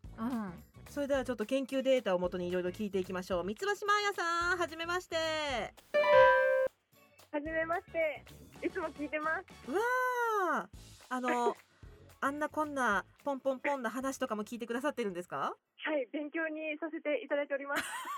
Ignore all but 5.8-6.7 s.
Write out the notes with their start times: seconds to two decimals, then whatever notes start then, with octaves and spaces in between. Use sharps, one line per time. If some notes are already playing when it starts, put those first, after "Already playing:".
5.94 D5
6.03 B5
6.12 C5